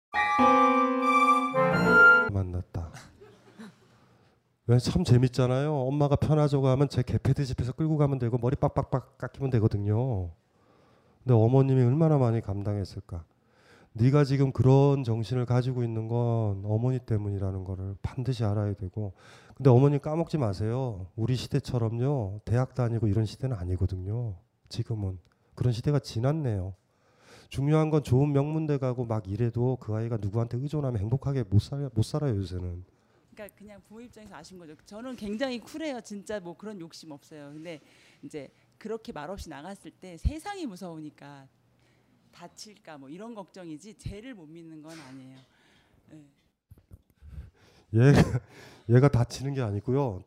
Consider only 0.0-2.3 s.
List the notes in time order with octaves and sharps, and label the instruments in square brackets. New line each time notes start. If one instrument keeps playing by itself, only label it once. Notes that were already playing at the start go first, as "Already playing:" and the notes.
[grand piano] G#5 A#6 B6 [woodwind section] D6
[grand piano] B3 C4 G#5
[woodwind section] D6
D3 F3 C4
[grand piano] A#1 [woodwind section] F6
[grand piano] A3 B3 G#4